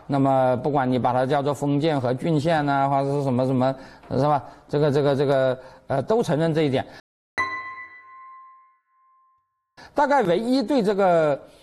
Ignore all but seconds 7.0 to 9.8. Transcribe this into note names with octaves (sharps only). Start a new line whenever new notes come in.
C6 B6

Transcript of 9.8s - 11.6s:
大概唯一对这个